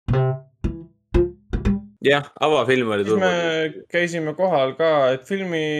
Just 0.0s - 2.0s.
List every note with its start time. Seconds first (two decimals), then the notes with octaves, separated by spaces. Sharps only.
0.08 B2
0.13 C3
0.64 E3
1.14 F3
1.53 E3
1.65 G3